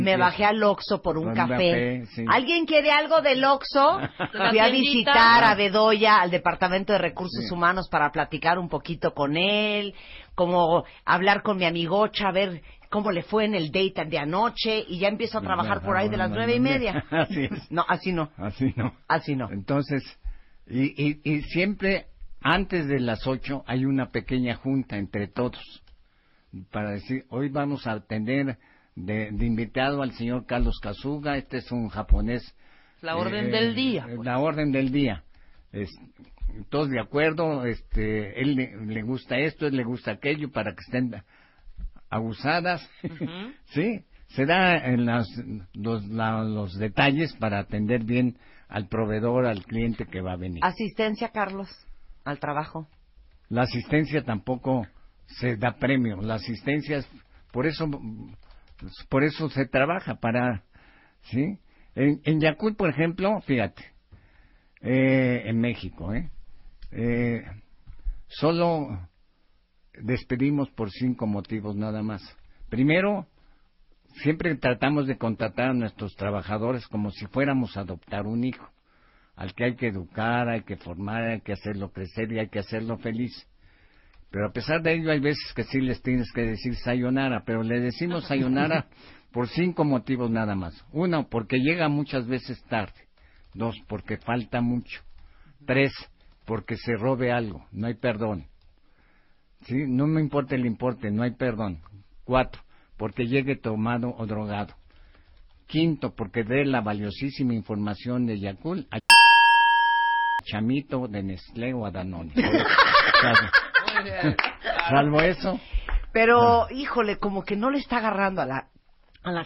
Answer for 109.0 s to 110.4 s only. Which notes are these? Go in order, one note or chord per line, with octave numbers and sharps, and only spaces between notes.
A#5 G#6 G7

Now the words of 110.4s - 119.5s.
Chamito, de Nestlé o a Danone. Salvo eso. Pero, híjole, como que no le está agarrando a la, a la